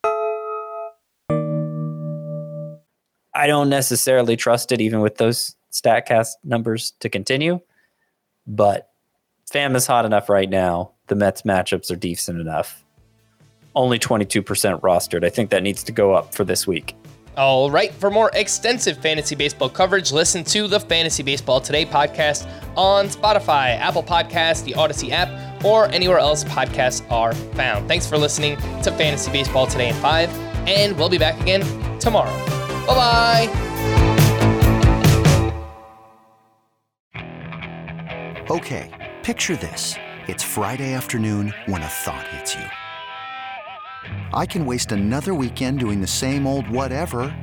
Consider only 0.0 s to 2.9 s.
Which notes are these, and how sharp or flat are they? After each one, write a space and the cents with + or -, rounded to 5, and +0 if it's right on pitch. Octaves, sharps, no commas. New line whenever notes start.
A4 -35 E5 +35 D#6 +30
D#3 +5 A#3 +0 D5 +0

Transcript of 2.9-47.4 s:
I don't necessarily trust it, even with those Statcast numbers to continue. But Pham is hot enough right now. The Mets matchups are decent enough. Only 22% rostered. I think that needs to go up for this week. All right. For more extensive fantasy baseball coverage, listen to the Fantasy Baseball Today podcast on Spotify, Apple Podcasts, the Audacy app, or anywhere else podcasts are found. Thanks for listening to Fantasy Baseball Today in 5, and we'll be back again tomorrow. Bye bye. Okay, picture this. It's Friday afternoon when a thought hits you. I can waste another weekend doing the same old whatever,